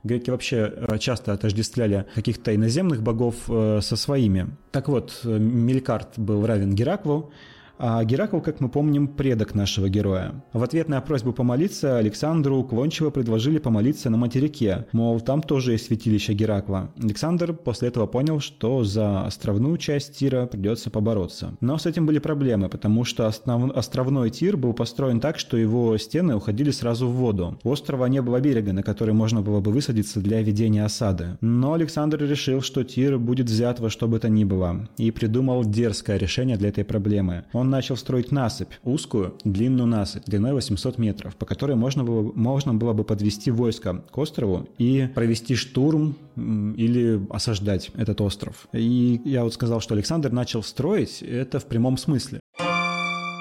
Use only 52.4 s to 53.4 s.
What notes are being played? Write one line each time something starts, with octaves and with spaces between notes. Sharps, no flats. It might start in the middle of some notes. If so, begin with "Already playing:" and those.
F3 D6